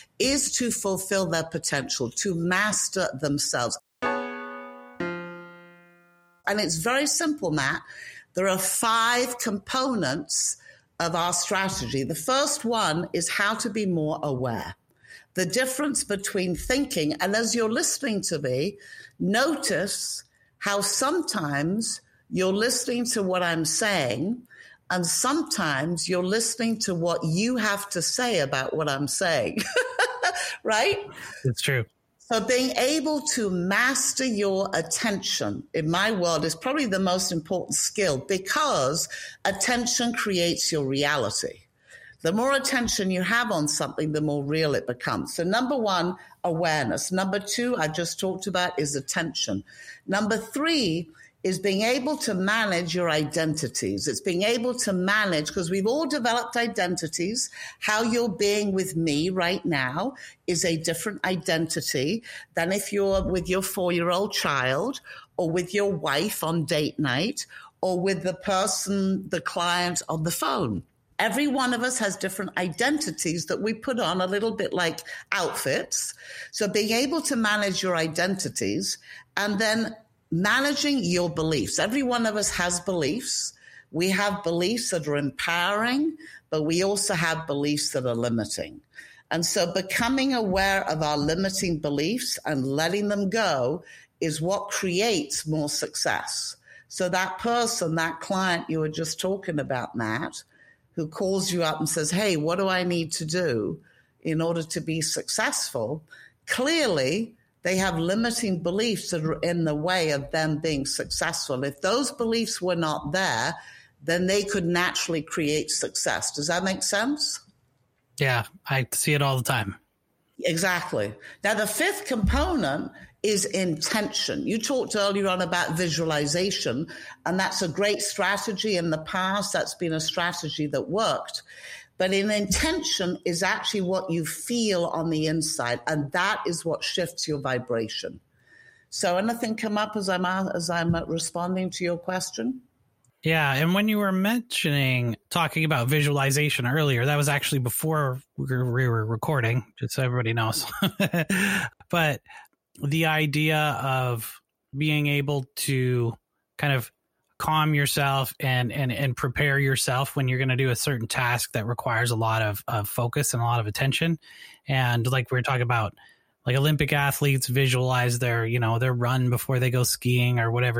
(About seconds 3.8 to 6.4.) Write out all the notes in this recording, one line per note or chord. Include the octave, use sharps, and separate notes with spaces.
B3 G#4 C#5 A5
F3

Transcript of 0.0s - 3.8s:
is to fulfill their potential, to master themselves.